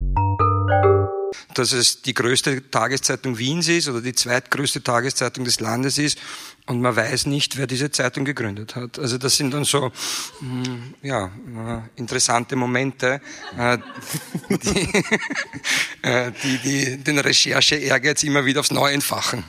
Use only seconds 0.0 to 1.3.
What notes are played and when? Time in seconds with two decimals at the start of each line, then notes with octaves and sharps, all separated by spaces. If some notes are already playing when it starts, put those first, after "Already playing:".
0.01 F#1
0.17 G2 A#5
0.39 G2 A4 A#4
0.68 C5 D5 G5
0.83 G4 G#4 A#4